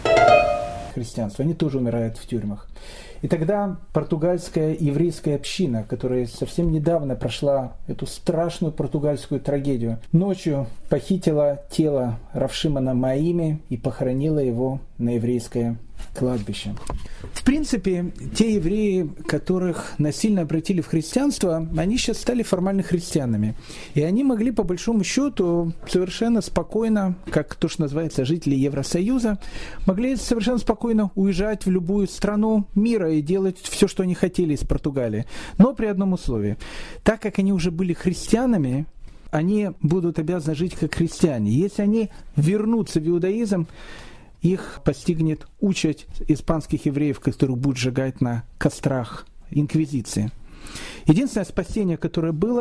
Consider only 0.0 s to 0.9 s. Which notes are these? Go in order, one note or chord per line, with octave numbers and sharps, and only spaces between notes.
E5
F5
D#5